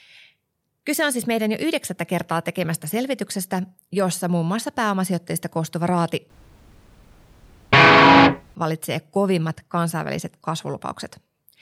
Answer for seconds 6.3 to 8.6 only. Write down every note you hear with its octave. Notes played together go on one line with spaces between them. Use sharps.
C#3 E3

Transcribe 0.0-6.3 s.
Kyse on siis meidän jo yhdeksättä kertaa tekemästä selvityksestä, jossa muun muassa pääomasijoittajista koostuva raati